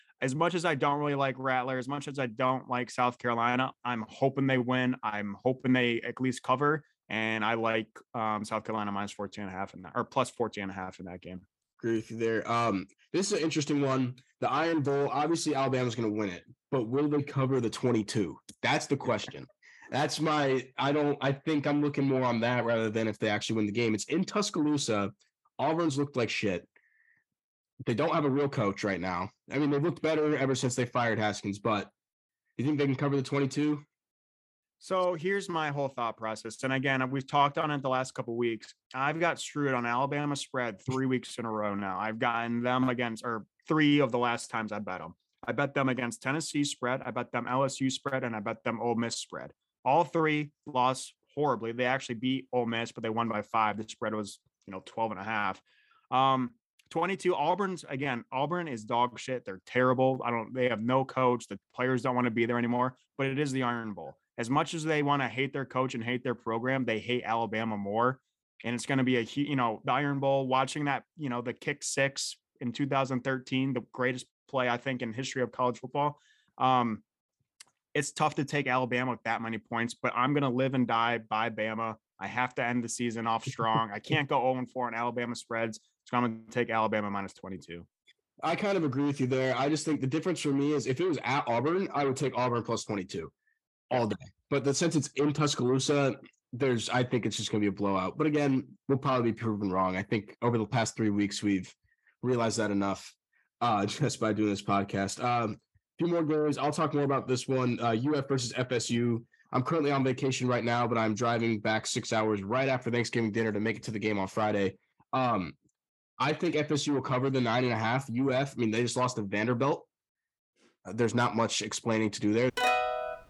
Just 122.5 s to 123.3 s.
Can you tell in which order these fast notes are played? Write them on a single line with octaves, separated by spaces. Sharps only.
B4 F#5 D#5 E5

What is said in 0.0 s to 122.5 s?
as much as I don't really like Rattler, as much as I don't like South Carolina, I'm hoping they win. I'm hoping they at least cover. And I like um, South Carolina minus 14 and a half in that or plus 14 and a half in that game. Agree with you there. Um, this is an interesting one. The Iron Bowl, obviously Alabama's going to win it, but will they cover the 22? That's the question. That's my. I don't. I think I'm looking more on that rather than if they actually win the game. It's in Tuscaloosa. Auburn's looked like shit. They don't have a real coach right now. I mean, they've looked better ever since they fired Haskins, but you think they can cover the 22? So here's my whole thought process. And again, we've talked on it the last couple weeks. I've got screwed on Alabama spread three weeks in a row now. I've gotten them against, or three of the last times I bet them. I bet them against Tennessee spread. I bet them LSU spread, and I bet them Ole Miss spread. All three lost horribly. They actually beat Ole Miss, but they won by five. The spread was, you know, 12 and a half. Um, 22 Auburn's again, Auburn is dog shit. They're terrible. I don't they have no coach. The players don't want to be there anymore, but it is the Iron Bowl as much as they want to hate their coach and hate their program, they hate Alabama more. And it's going to be a, you know, the Iron Bowl, watching that, you know, the kick six in 2013, the greatest play, I think, in history of college football. Um, it's tough to take Alabama with that many points, but I'm going to live and die by Bama. I have to end the season off strong. I can't go 0 4 on Alabama spreads. So I'm going to take Alabama minus 22. I kind of agree with you there. I just think the difference for me is if it was at Auburn, I would take Auburn plus 22 all day. But the since it's in Tuscaloosa, there's I think it's just going to be a blowout. But again, we'll probably be proven wrong. I think over the past three weeks we've realized that enough uh, just by doing this podcast. Um, a few more games. I'll talk more about this one. Uh, UF versus FSU. I'm currently on vacation right now, but I'm driving back six hours right after Thanksgiving dinner to make it to the game on Friday. Um, I think FSU will cover the nine and a half. UF, I mean, they just lost to Vanderbilt. There's not much explaining to do there.